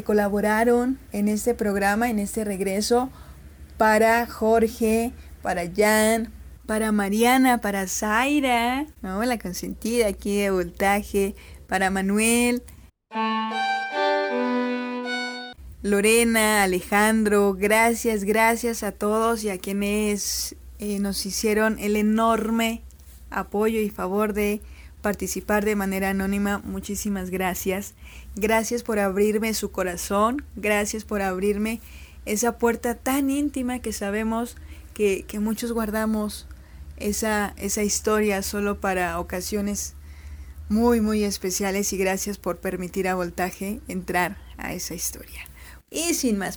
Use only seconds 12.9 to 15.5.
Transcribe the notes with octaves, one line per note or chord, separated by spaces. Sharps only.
A3
G5
D4 G4
B3
F#5